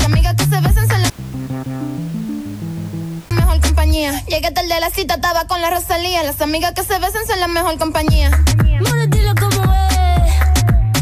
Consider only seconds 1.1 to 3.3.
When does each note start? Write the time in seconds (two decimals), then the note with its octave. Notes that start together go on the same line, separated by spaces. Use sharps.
1.18 C2
1.34 C3
1.50 C3
1.66 C3
1.81 D4
1.97 E3
2.14 A3
2.29 D4
2.45 G#2
2.62 E3
2.77 G#2
2.93 E3